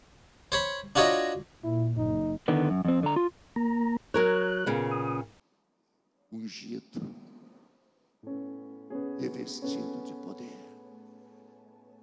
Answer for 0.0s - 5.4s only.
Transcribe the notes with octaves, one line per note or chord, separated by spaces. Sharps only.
C5 C#5 B5
D4 F4 F#4 C#5 D#5 A#5
A#2 E4
F#1 D#4
D3 D#3 B3
F#2
F2 C4
D3 A#5
F4
A#3 A#5
F#3 A#4 C#5 F#6
A#2 C#3 B3
D#6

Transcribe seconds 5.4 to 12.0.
ungido, revestido de poder.